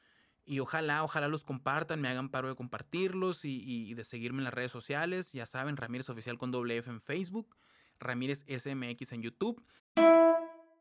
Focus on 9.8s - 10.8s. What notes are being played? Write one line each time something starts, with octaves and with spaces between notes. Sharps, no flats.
E4